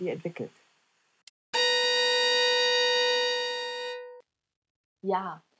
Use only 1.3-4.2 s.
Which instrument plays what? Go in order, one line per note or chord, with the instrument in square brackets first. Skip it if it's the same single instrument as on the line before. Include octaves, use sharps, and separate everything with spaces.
[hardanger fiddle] B4 A#5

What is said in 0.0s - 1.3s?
dir entwickelt?